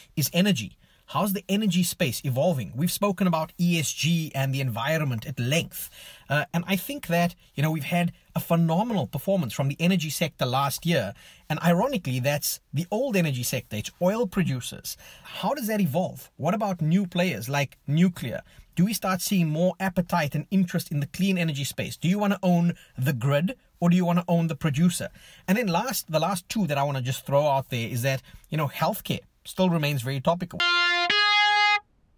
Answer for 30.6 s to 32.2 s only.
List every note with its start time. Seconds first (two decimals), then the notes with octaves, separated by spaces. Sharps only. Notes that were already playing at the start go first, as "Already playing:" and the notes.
Already playing: F4
31.10 G#4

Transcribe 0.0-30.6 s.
is energy. how's the energy space evolving? We've spoken about ESG and the environment at length. Uh, and I think that, you know, we've had a phenomenal performance from the energy sector last year. And ironically, that's the old energy sector. It's oil producers. How does that evolve? What about new players like nuclear? Do we start seeing more appetite and interest in the clean energy space? Do you want to own the grid or do you want to own the producer? And then last, the last two that I want to just throw out there is that, you know, healthcare still remains very topical.